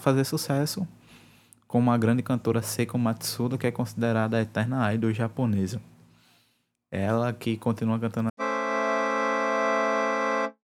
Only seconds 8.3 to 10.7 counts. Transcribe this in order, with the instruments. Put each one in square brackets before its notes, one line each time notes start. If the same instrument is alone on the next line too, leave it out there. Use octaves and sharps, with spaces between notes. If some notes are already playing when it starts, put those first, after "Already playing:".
[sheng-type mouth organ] A3 C#4 C5 E5 D6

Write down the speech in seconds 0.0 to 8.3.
fazer sucesso, como a grande cantora Seiko Matsuda, que é considerada a eterna idol japonesa. Ela, que continua cantando